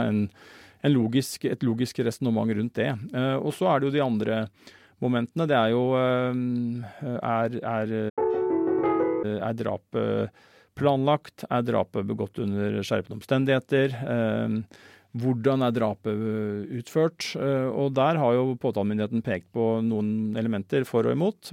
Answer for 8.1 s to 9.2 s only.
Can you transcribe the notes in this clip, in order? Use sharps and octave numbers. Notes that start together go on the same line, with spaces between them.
F#4 A4
F#4
E4
F#4
F#4
E4 G#4
G#4 B4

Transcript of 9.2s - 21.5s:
er drapet planlagt? Er drapet begått under skjerpende omstendigheter? Hvordan er drapet øh, utført? Øh, og Der har jo påtalemyndigheten pekt på noen elementer for og imot.